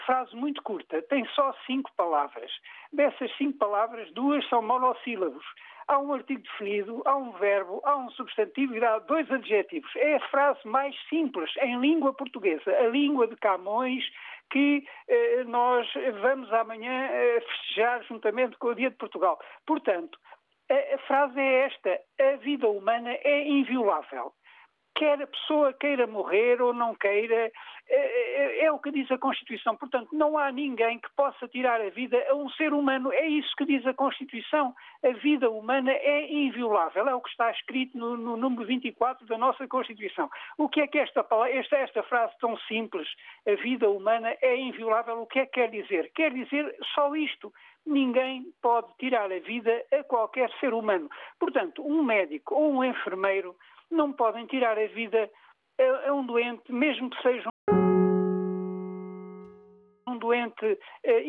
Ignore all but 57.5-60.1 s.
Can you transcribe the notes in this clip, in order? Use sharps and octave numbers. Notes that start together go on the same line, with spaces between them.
F#3 G#4